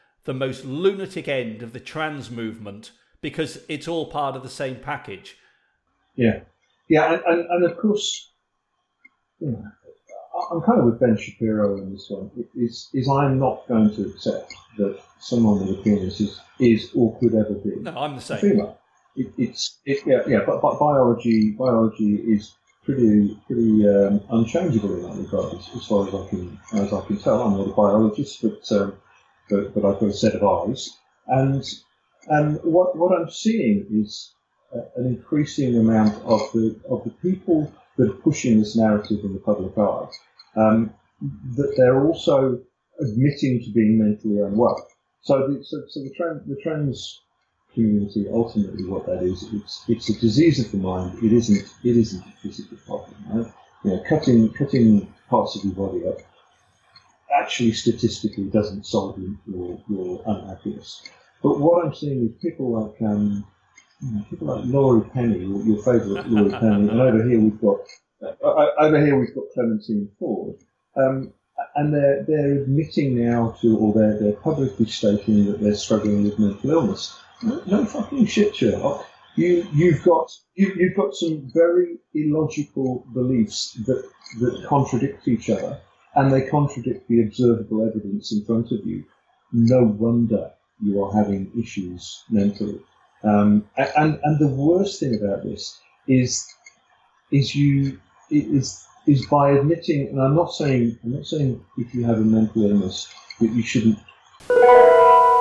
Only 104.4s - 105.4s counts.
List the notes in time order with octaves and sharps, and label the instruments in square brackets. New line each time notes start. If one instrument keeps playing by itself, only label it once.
[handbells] B4
A#4
F#5
B5
E5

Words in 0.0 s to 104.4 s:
the most lunatic end of the trans movement because it's all part of the same package. Yeah, yeah, and, and, and of course, you know, I'm kind of with Ben Shapiro in this one. Is is I'm not going to accept that someone with a penis is, is or could ever be No, I'm the same. female. It, it's it, yeah, yeah, but, but biology biology is pretty pretty um, unchangeable in that regard, as, as far as I can as I can tell. I'm not a biologist, but um, but, but I've got a set of eyes, and and what what I'm seeing is a, an increasing amount of the of the people that are pushing this narrative in the public eye, um, that they're also admitting to being mentally unwell. So the, so, so the, trans, the trans community ultimately what that is it's it's a disease of the mind it isn't it isn't a physical problem right? you know cutting cutting parts of your body up actually statistically doesn't solve your, your unhappiness but what I'm seeing is people like um, you know, people like Laurie Penny your, your favourite Laurie Penny and over here we've got uh, over here we've got Clementine Ford um, and they're they're admitting now to, or they're they're publicly stating that they're struggling with mental illness. No, fucking shit, Sherlock. You you've got you, you've got some very illogical beliefs that that contradict each other, and they contradict the observable evidence in front of you. no wonder you are having issues mentally. Um, and and the worst thing about this is is you is is by admitting, and I'm not saying I'm not saying if you have a mental illness that you shouldn't